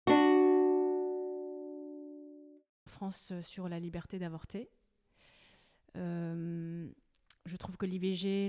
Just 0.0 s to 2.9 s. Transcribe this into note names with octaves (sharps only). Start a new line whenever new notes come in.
D4 F#4